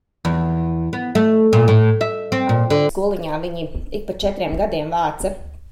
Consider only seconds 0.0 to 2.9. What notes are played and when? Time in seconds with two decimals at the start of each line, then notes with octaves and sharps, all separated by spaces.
0.25 E2
0.93 B3
1.15 A3
1.53 A#2
1.68 A2
2.01 E5
2.32 C4
2.49 A#2
2.70 D3